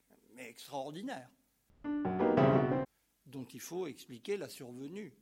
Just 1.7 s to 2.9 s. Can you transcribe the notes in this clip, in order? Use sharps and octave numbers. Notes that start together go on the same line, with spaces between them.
D4
F#2
F#3 A#3 B3 D#4 G4
B1 E2 G2 C#3 C4 E5
B2
C4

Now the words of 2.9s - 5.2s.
dont il faut expliquer la survenue.